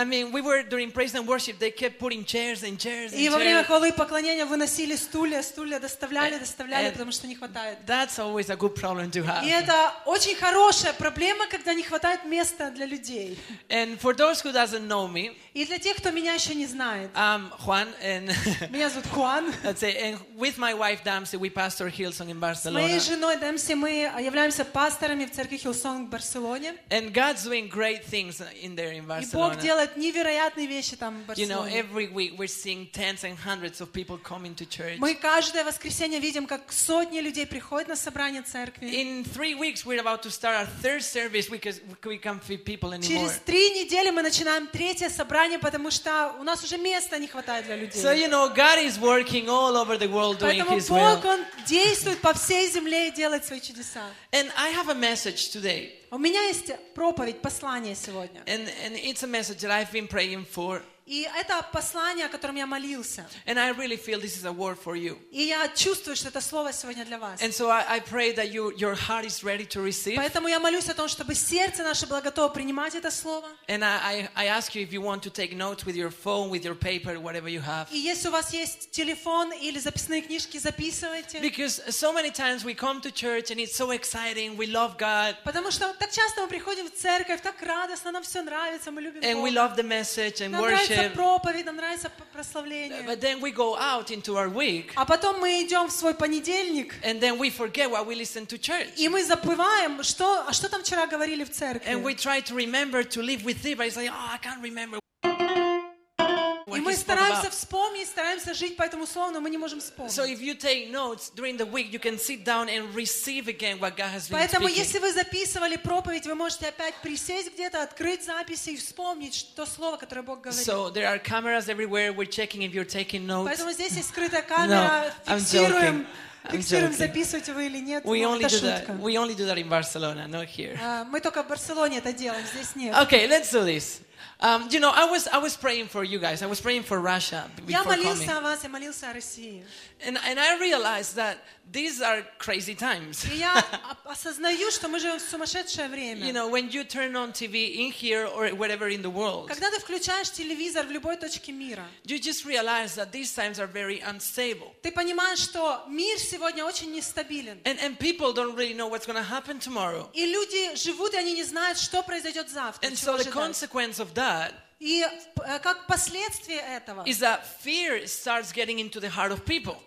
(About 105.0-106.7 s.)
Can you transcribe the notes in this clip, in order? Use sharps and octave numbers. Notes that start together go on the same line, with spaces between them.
F4
F4
F#4
F4
E4
F4
E4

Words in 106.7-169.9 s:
what И he мы spoke стараемся about. вспомнить, стараемся жить по этому слову, но мы не можем So вспомнить. if you take notes during the week, you can sit down and receive again what God has been Поэтому, speaking. если вы записывали проповедь, вы можете опять присесть где-то, открыть записи и вспомнить то слово, которое Бог говорит. So there are cameras everywhere. We're checking if you're taking notes. Поэтому здесь есть скрытая камера, No, I'm фиксируем, joking. I'm фиксируем, joking. записываете вы или нет. We Ну, only это do that. шутка. We only do that in Barcelona, not here. А, Мы только в Барселоне это делаем, здесь нет. Okay, let's do this. Um, you know, I was I was praying for you guys. I was praying for Russia Я before молился coming, о вас, я молился о России. and and I realized that these are crazy times. И я о- осознаю, что мы живем в сумасшедшее You время. know, when you turn on TV in here or wherever in the world, Когда ты включаешь телевизор в любой точке мира, you just realize that these times are very unstable, ты понимаешь, что мир сегодня очень нестабилен. and and people don't really know what's going to happen tomorrow. И люди живут, и они не знают, что произойдет завтра. And чего so the ожидать. consequence of that И э, как последствие этого is that fear starts getting into the heart of people.